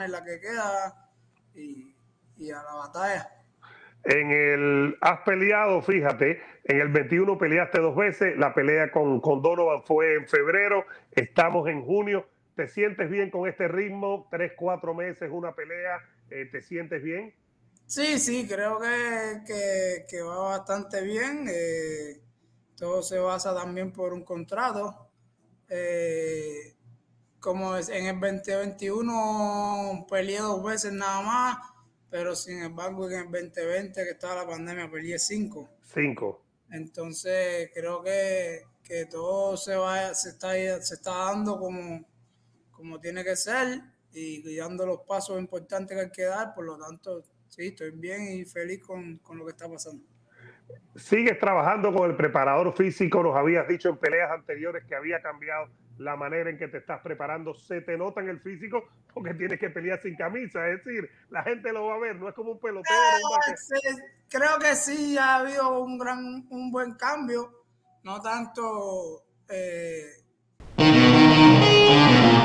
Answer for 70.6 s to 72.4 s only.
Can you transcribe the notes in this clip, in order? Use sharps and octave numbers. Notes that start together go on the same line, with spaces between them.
D#3
B2
D#3
D#3
C2
G#4
D3
B2
A#2